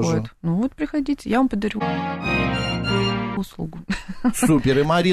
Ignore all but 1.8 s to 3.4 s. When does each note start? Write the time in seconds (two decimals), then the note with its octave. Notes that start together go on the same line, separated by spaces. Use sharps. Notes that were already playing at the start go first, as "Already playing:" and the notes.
Already playing: F2 D#3 A#3 C#4
2.22 C2 A#2 F3 C4 D#4 D#6
2.53 F6
2.84 A#1 A#2 G3 A#3 F6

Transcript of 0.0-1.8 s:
тоже. Ну вот приходите, я вам подарю